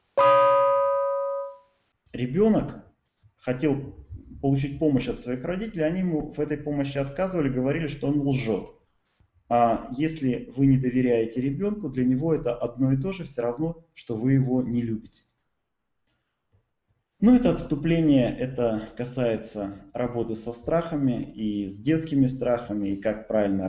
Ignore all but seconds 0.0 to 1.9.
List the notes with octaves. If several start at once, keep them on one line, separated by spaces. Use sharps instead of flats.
C#5 B5 D#6